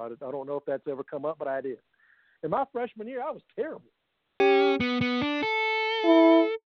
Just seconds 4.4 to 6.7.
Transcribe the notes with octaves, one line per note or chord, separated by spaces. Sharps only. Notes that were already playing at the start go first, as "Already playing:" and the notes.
Already playing: C#4 G4
B3
B3
D4
A4
E4